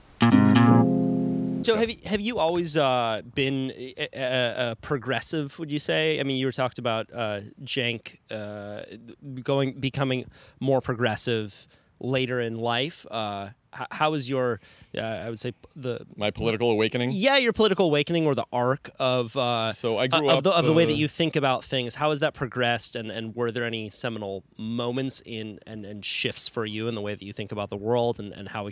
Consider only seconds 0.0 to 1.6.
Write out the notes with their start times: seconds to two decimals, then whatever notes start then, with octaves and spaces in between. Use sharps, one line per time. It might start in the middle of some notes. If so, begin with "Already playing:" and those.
0.22 A#2
0.32 G#2 C3
0.56 A#2
0.68 F3 G#3